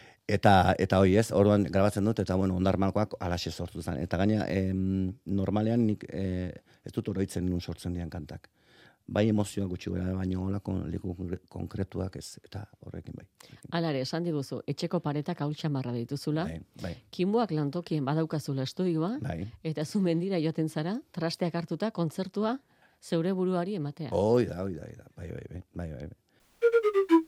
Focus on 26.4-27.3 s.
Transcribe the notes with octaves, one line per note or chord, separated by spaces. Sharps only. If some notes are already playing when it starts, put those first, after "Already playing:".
A#4
A#4
G#4
G4
E4